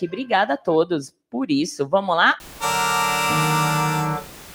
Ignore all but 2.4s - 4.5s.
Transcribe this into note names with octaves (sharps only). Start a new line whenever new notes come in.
D3 F#3 D4 A#4 D6
D#3 A#3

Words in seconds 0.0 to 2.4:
Obrigada a todos por isso. Vamos lá.